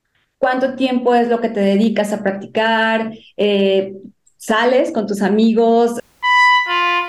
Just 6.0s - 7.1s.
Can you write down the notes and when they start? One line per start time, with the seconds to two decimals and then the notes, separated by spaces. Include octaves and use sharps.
6.24 B5
6.68 F4